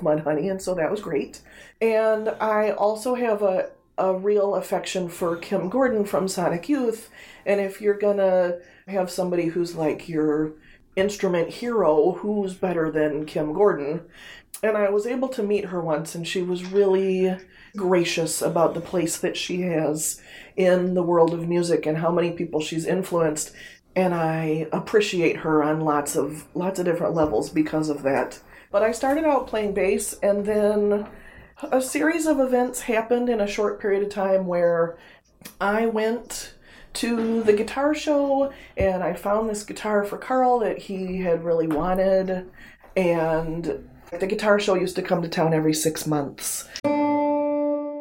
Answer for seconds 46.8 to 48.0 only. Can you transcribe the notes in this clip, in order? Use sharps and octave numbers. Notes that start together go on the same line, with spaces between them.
D4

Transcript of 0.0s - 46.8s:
Mudhoney, and so that was great. And I also have a a real affection for Kim Gordon from Sonic Youth, and if you're gonna have somebody who's like your instrument hero, who's better than Kim Gordon? And I was able to meet her once, and she was really gracious about the place that she has in the world of music and how many people she's influenced. And I appreciate her on lots of lots of different levels because of that. But I started out playing bass, and then a series of events happened in a short period of time where I went to the guitar show and I found this guitar for Carl that he had really wanted. And the guitar show used to come to town every six months.